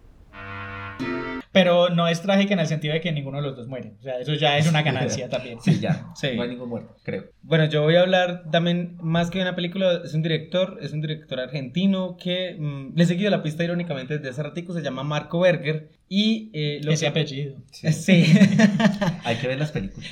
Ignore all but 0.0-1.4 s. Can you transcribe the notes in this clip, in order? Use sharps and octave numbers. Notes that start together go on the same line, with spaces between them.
G2 G#3
C3 D#4 F4 G4 A4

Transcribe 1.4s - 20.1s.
Pero no es trágica en el sentido de que ninguno de los dos muere. O sea, eso ya es una ganancia también. Sí, ya, Sí. no hay ningún muerto, creo. Bueno, yo voy a hablar también, más que de una película, es un director, es un director argentino que mm, le he seguido la pista irónicamente desde hace ratico, se llama Marco Berger y eh, lo Ese que- apellido. Sí. Sí. Hay que ver las películas.